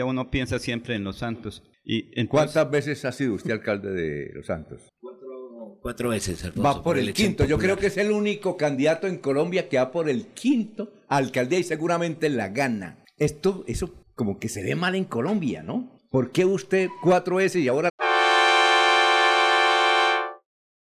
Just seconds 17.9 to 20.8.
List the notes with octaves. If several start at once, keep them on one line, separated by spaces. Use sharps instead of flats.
F4 F#4 A4 C5 D5 G5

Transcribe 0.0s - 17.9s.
uno piensa siempre en Los Santos. Y entonces- ¿Cuántas veces ha sido usted alcalde de Los Santos? Cuatro veces, Alfonso, Va por el quinto. Yo creo que es el único candidato en Colombia que va por el quinto a alcaldía y seguramente la gana. Esto, eso como que se ve mal en Colombia, ¿no? ¿Por qué usted cuatro veces y ahora